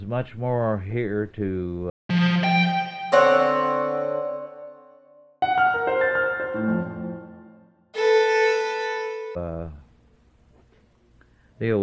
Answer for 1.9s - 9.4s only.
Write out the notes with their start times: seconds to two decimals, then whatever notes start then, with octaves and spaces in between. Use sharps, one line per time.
2.10 F3
2.44 G5
3.12 D3 C4 C#5 F#5
5.42 F#5
5.58 F6
5.74 A#4
5.87 C5
6.01 A6
6.15 F6
6.40 C5
6.54 A2
6.68 F2
7.95 A4 B4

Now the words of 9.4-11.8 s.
uh, deal